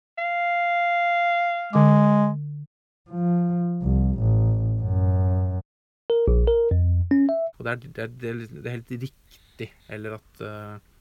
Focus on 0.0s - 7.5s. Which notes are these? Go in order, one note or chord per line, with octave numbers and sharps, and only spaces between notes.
F5
D3 G#3 D6
F3
C2
A1
F#2
A#4
A#1
A#4
F2
C#4
E5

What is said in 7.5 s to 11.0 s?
Og det er, det, er, det, er, det er helt riktig. Eller at uh,